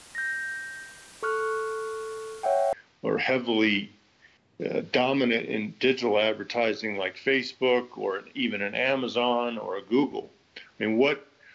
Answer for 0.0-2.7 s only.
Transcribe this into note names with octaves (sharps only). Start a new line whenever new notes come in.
G6 A#6
A4 C#6 F6 F#6
C#5 E5 F#5 G5